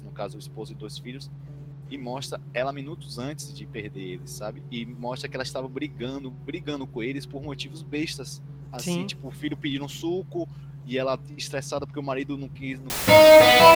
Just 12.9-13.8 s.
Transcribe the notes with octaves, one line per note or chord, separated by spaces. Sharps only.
D#4
B3
E4